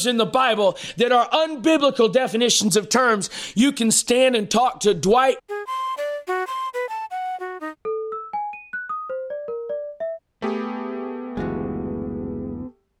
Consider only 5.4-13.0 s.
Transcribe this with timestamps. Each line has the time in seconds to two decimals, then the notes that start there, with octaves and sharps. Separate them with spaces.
5.49 G#4
5.67 C6
5.98 D5
6.28 F#4
6.47 C6
6.74 B4
6.89 A5
7.11 F#5
7.40 F#4
7.60 D#4
7.85 A4
8.12 E6
8.33 G#5
8.53 D#7
8.73 F#6
8.89 D#6
9.10 C5
9.30 D5
9.48 A#4
9.69 D5
10.00 E5
10.42 A3 B3 G4 G#4
11.37 F#1 D2 E3 G#3 F4 F#4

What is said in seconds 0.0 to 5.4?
in the Bible that are unbiblical definitions of terms, you can stand and talk to Dwight